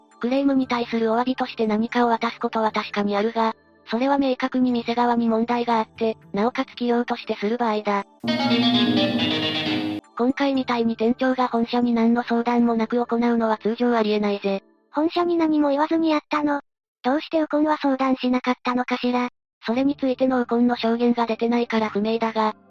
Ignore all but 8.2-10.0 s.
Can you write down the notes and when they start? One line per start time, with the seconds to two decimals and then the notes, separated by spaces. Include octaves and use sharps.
8.23 A#2
8.28 B2 D#4
8.40 C#4
8.44 A#2
8.51 B2 A#3
8.63 A#3
8.74 A#2 G#3
8.85 G#2
8.96 G#2 G3
9.08 A#2
9.19 G#2 E3
9.31 D#3
9.43 D#3
9.55 D#3
9.66 G#2 B2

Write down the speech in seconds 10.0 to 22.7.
今回みたいに店長が本社に何の相談もなく行うのは通常ありえないぜ。本社に何も言わずにやったのどうしてウコンは相談しなかったのかしらそれについてのウコンの証言が出てないから不明だが、